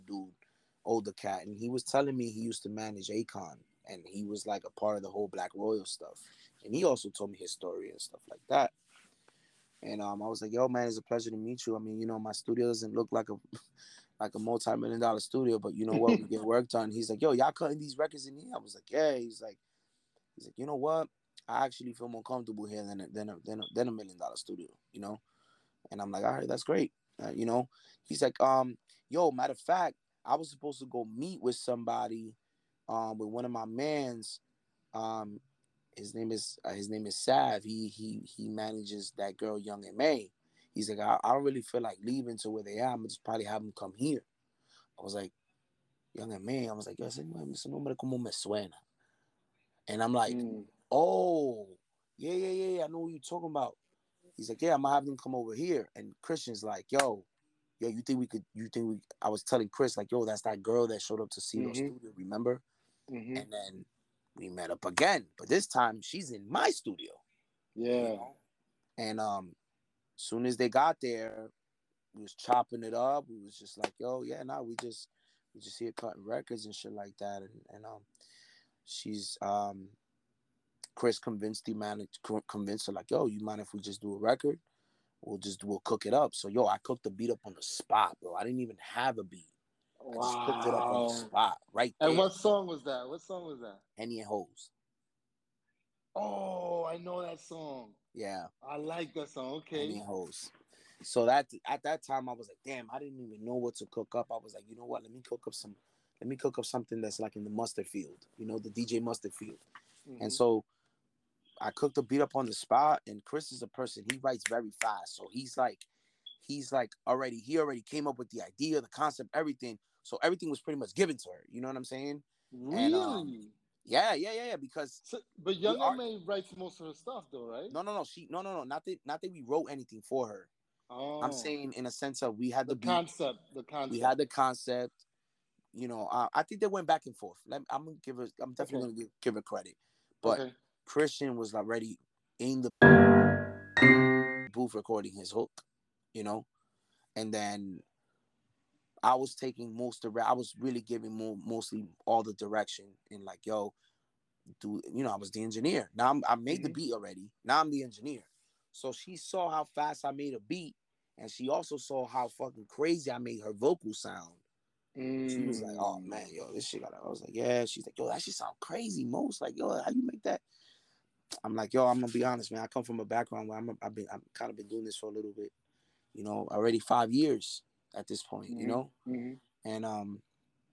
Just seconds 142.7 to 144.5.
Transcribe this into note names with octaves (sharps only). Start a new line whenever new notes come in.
G1 G2 G3 A#3 G#6
A#6
C3 C7